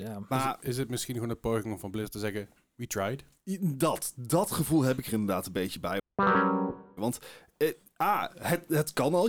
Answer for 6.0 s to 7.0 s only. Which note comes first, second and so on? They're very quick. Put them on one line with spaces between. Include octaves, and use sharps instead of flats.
G3 B4 F#3 A#4 C#4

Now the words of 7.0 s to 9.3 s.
Want eh, A, het, het kan al.